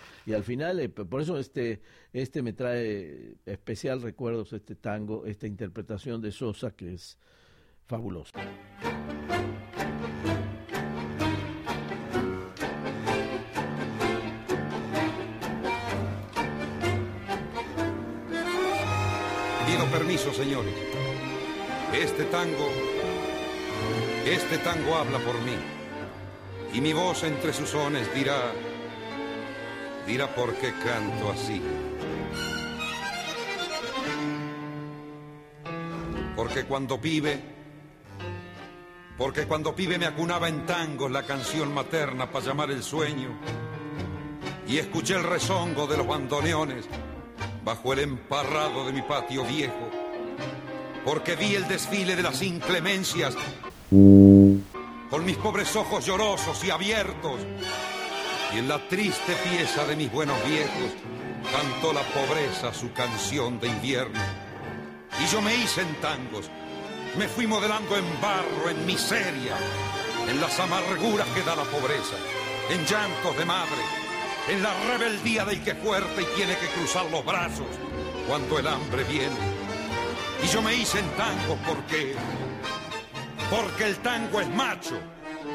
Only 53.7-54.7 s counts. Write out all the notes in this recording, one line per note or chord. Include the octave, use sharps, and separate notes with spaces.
G2